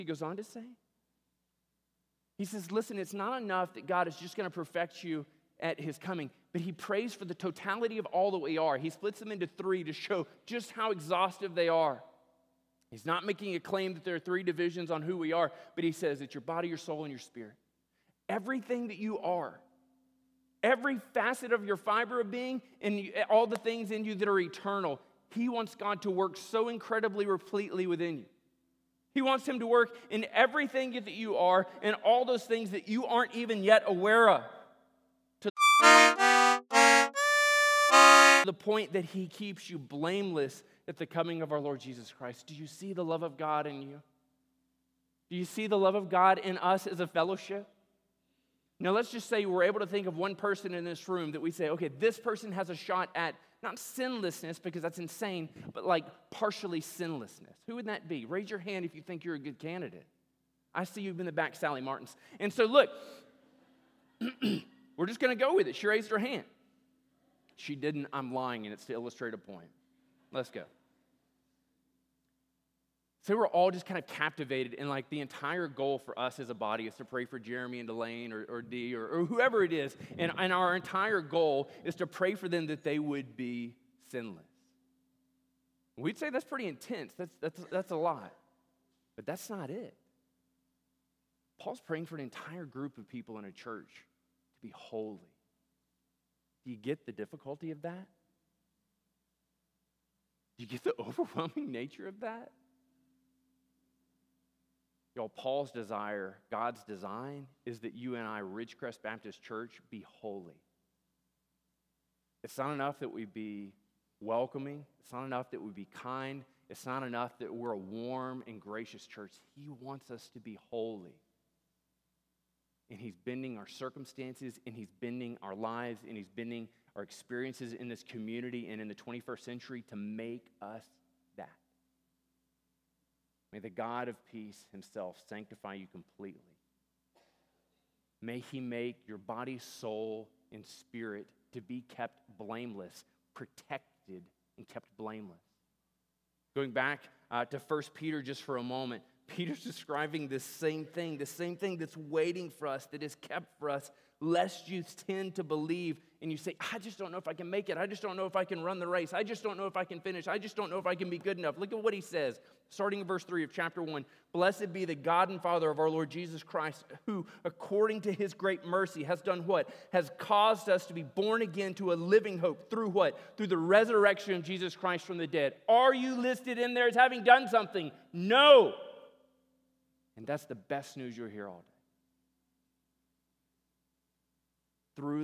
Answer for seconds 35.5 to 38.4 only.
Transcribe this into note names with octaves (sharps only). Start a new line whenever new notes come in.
D6
A#3 D#4 F4
B3 G4
A#3 C#4
D5
C#4 F4 D#5